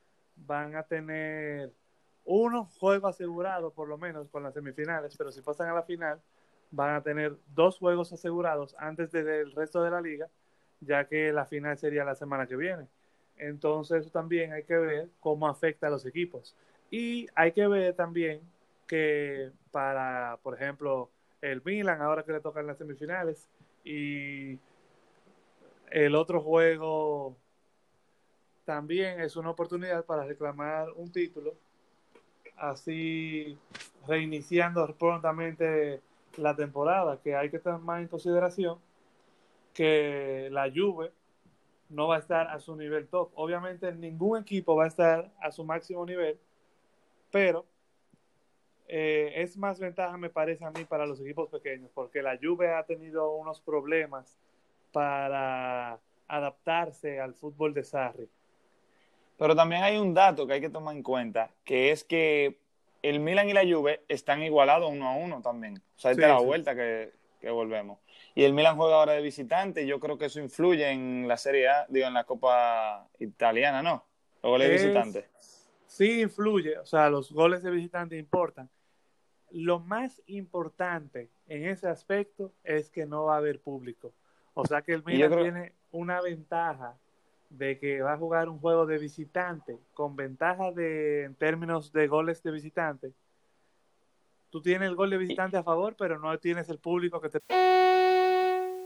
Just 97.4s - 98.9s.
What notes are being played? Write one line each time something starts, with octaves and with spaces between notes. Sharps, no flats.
F#4